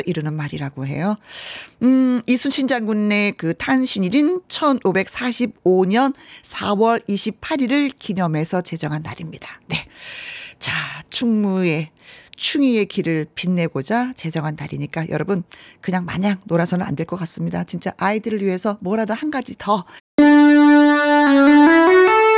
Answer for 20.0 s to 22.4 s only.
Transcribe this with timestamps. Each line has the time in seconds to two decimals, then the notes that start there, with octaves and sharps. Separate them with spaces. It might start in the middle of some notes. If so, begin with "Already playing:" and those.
20.18 D4
21.27 C#4
21.47 D4
21.67 E4
21.87 F#4
22.07 A4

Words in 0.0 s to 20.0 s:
이르는 말이라고 해요. 음, 이순신 장군의 그 탄신일인 1545년 4월 28일을 기념해서 제정한 날입니다. 네. 자, 충무의 충의의 길을 빛내고자 제정한 날이니까 여러분 그냥 마냥 놀아서는 안될것 같습니다. 진짜 아이들을 위해서 뭐라도 한 가지 더